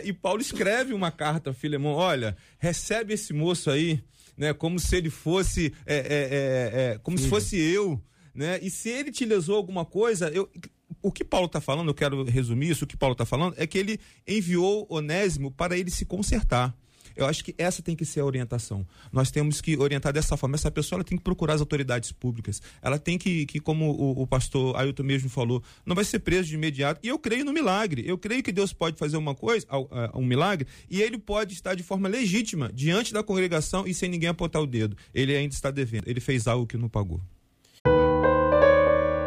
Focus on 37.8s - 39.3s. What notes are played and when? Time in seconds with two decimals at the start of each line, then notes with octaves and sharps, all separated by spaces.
37.85 D#2 D#3 B4
38.23 C5
38.52 D5
38.62 C#5
38.87 D5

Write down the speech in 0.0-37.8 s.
E Paulo escreve uma carta a Filemão, olha, recebe esse moço aí, né? Como se ele fosse, é, é, é, é como Sim. se fosse eu, né? E se ele te lesou alguma coisa, eu, o que Paulo está falando, eu quero resumir isso, o que Paulo está falando é que ele enviou Onésimo para ele se consertar. Eu acho que essa tem que ser a orientação. Nós temos que orientar dessa forma. Essa pessoa ela tem que procurar as autoridades públicas. Ela tem que, que como o, o pastor Ailton mesmo falou, não vai ser preso de imediato. E eu creio no milagre. Eu creio que Deus pode fazer uma coisa, um milagre, e ele pode estar de forma legítima diante da congregação e sem ninguém apontar o dedo. Ele ainda está devendo. Ele fez algo que não pagou.